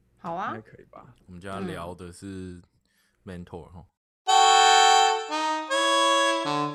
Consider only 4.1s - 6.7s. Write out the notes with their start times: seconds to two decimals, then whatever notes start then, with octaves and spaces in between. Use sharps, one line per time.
4.29 F#4 A4 G5
5.30 D#4
5.70 E4 C#5
6.45 D3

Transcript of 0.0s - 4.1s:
好啊应该，可以吧？我们今天聊的是 mentor 哈，